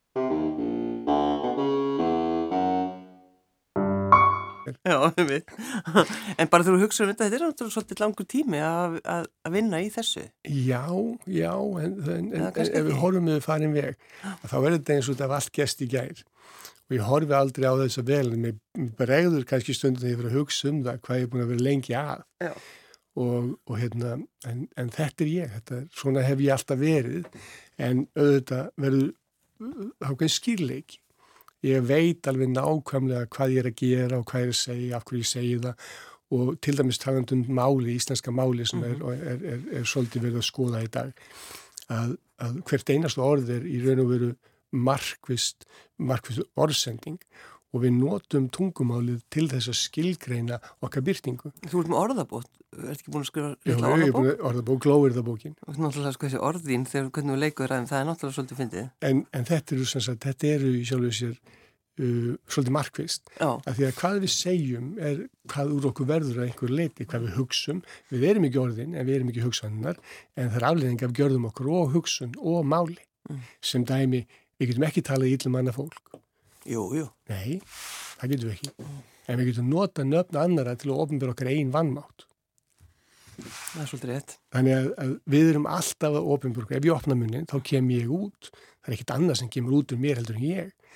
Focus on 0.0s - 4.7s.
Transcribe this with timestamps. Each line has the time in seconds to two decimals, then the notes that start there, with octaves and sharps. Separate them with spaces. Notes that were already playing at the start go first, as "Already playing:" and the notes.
0.16 C3
0.30 D#2
0.58 A#1
1.07 D2
1.43 B2
1.57 C#3
1.98 E2
2.51 F#2
3.76 G2
4.12 C#6